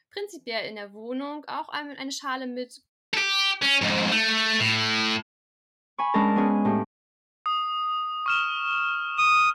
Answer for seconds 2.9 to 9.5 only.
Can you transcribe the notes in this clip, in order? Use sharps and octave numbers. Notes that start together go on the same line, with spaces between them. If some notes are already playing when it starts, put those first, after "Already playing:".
G4 A4
C#4
F2 G#2
A3
A2
G#5 B5 C#6
G#3 C#4 D4 A#4 A5
B3 C#4 G#4
A2 G4
D#6
C#6 F6 E7
D#6